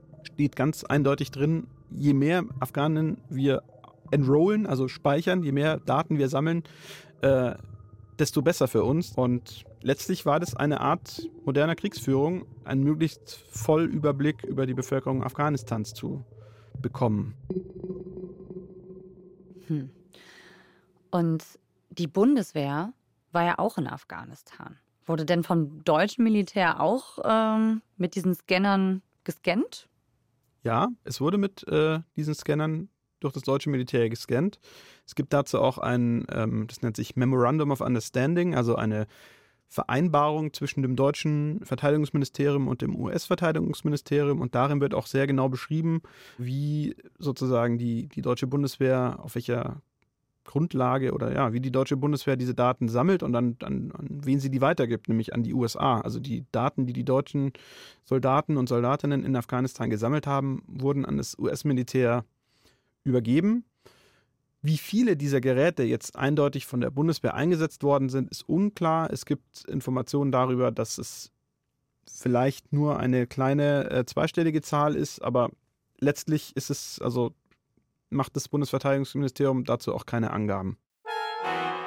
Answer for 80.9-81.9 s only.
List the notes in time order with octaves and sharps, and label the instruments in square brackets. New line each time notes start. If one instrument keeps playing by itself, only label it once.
[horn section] A4 A#4 F5 G#5 A5
E3 F#3 B3 C4 F#4